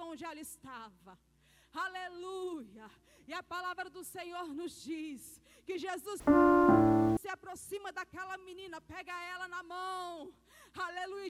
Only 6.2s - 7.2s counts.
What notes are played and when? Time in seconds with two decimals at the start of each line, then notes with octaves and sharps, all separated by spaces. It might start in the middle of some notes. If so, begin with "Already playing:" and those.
6.27 D4 F4
6.68 A2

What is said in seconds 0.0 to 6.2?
onde ela estava. Aleluia. E a palavra do Senhor nos diz que Jesus